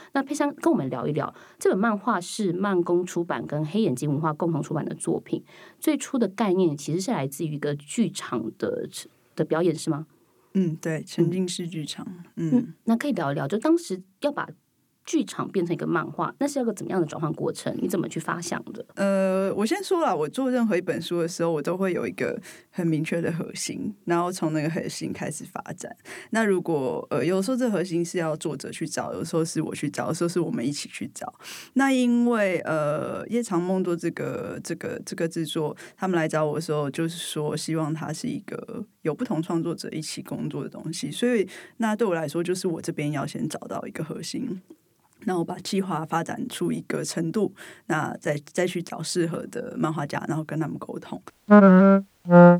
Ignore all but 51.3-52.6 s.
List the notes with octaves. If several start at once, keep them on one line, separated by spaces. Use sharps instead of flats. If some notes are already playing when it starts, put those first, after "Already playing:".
G#3
G3
F#3
G3
F3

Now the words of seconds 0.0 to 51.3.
那佩珊跟我们聊一聊，这本漫画是漫工出版跟黑眼睛文化共同出版的作品。最初的概念其实是来自于一个剧场的的表演，是吗？嗯，对，沉浸式剧场。嗯，嗯那可以聊一聊，就当时要把剧场变成一个漫画，那是要个怎么样的转换过程？你怎么去发想的？呃，我先说了，我做任何一本书的时候，我都会有一个很明确的核心，然后从那个核心开始发展。那如果呃，有时候这核心是要作者去找，有时候是我去找，有时候是我们一起去找。那因为呃，夜长梦多这个这个这个制作，他们来找我的时候，就是说希望它是一个有不同创作者一起工作的东西，所以那对我来说，就是我这边要先找到一个核心。那我把计划发展出一个程度，那再再去找适合的漫画家，然后跟他们沟通。